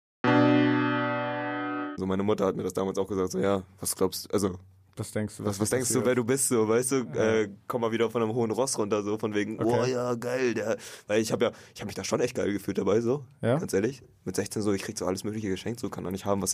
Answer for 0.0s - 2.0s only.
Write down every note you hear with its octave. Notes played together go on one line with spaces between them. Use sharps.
B2 D4